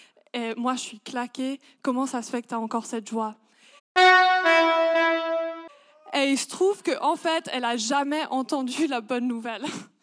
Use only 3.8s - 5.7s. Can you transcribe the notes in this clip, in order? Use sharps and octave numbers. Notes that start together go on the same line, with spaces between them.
F#4
E4
E4